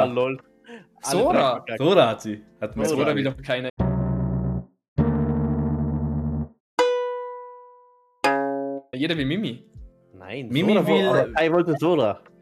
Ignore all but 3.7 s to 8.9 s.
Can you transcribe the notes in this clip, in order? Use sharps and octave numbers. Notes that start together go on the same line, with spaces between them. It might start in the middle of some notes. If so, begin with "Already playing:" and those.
C#2 C3 F#3
D#2 D3 A3 A#3
B4
C#3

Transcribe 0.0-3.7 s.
Ah, lol. Sora. Sora hat sie. Hat Sora. Sora will doch keiner.